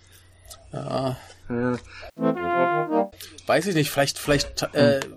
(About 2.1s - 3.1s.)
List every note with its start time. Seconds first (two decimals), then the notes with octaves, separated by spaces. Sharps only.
2.19 E3 A3 C4
2.36 F2 F4
2.53 C3 F3
2.70 D#3
2.88 G3 A#3 D#4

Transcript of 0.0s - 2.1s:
Ja. Ja.